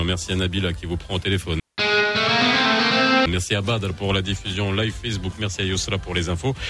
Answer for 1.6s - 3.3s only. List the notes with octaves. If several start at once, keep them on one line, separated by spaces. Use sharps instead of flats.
G#3
A3
A#3
B3
C4
A3
A#3
C4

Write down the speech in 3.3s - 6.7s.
Merci à Badr pour la diffusion live Facebook. Merci à Yosra pour les infos.